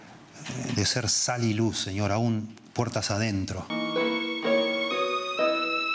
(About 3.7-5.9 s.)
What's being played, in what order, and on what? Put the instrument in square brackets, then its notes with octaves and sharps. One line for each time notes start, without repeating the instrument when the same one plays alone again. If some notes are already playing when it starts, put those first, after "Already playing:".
Already playing: [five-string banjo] E3 A#3 D#4 D#5 [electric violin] C#6
[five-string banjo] A#3 E4 B4
[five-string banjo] D#3 A#3 E4 A#4 C#5 [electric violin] C#6
[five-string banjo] B3 F#4 C#5 [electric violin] D#6
[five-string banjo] B3 E4 B4 D#5 [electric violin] E6